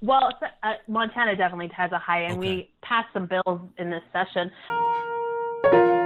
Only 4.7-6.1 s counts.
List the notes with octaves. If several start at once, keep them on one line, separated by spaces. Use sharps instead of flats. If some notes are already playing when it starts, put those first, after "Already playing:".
Already playing: A#4
C#5
F4 A#4